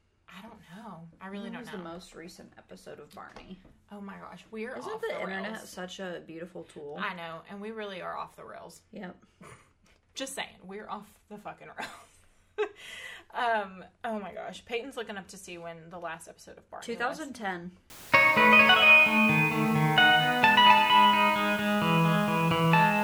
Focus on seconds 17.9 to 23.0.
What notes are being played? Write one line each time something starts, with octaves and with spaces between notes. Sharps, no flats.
D#4 C#5
A3 B4
D#5
D#4 C#5
F#5
E5
D#4 D#5
A3
D#3
A3
D#3
D#4 F#5
B3
G#3 A5
B5
D#4 A5
G#3 B5
D#4
G#3
G#3
E3
G#3
E3
E3
G#3 A5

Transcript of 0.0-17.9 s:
I don't know. I really What don't was know. the most recent episode of Barney? oh my gosh, we are Isn't off the, the, internet such a beautiful tool? I know, and we really are off the rails. yep. Just saying, we're off the fucking rails. um, oh my gosh, Peyton's looking up to see when the last episode of Barney. was. 2010.